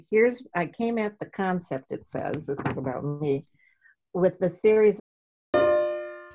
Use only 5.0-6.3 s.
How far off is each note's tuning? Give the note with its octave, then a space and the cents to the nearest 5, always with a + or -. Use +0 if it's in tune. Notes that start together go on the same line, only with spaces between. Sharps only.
F4 +10 D5 +40